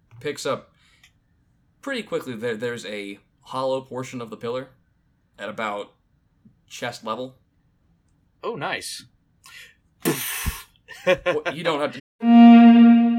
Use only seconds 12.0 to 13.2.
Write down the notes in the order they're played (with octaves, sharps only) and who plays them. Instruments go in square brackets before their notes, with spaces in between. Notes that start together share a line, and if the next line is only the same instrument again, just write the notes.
[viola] A#3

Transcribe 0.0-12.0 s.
picks up pretty quickly. There, there's a hollow portion of the pillar at about chest level. oh, nice. Well, you don't have to.